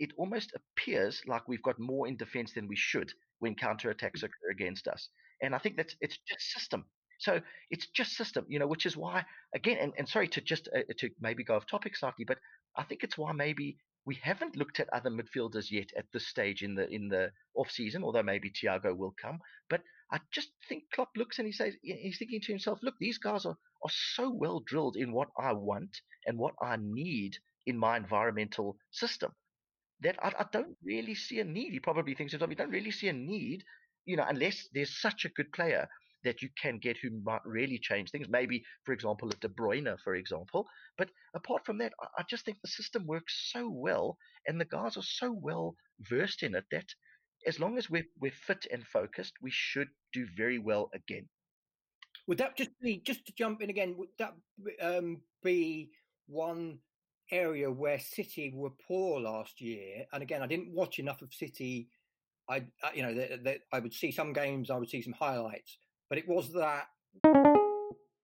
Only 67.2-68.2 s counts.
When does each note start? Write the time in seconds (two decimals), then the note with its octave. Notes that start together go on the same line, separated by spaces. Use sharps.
67.24 D#4
67.35 C#4
67.45 D4
67.55 G#4